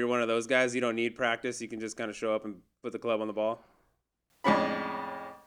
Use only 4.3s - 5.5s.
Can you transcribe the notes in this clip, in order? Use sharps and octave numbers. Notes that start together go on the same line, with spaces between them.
F2 A2 G#3 C#4 D4 B5